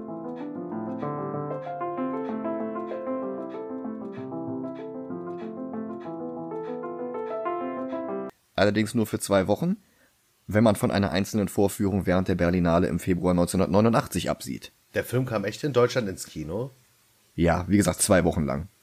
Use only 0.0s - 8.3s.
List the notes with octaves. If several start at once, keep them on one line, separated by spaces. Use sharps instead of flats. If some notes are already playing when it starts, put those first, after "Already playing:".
Already playing: A3 C4 F4
E3
B3
D4
F3
A2
C4
D3
G3
D3
C5
F5
F4
C4
A4
A3
E4
A3
F4
C5
C4
G3
E4
A4
C4
A3
G3
C3
E3
C3
E4
A4
C4
F3
F4
A3
C4
A3
F4
E3
B3
E3
A4
B3
F4
B3
A4
E5
F4
C4
C4
E4
G3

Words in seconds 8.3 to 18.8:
allerdings nur für zwei Wochen, wenn man von einer einzelnen Vorführung während der Berlinale im Februar 1989 absieht. Der Film kam echt in Deutschland ins Kino, Ja, wie gesagt, zwei Wochen lang.